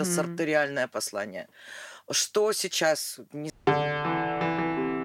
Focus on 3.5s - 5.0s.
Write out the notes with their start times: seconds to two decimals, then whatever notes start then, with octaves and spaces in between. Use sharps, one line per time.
3.67 D3
4.05 E3
4.41 E3
4.58 E3
4.77 C3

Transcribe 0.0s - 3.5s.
сартериальное послание, что сейчас, не